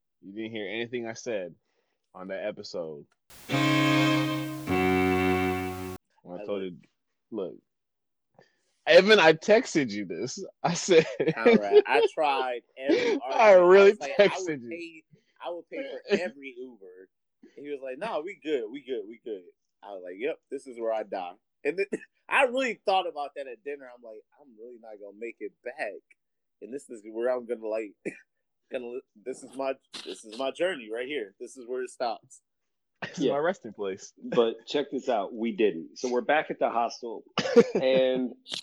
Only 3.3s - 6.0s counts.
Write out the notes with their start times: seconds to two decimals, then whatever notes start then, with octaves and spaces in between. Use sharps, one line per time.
3.50 C#3 D#4 C5
4.67 F#2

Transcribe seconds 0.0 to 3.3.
you didn't hear anything I said on that episode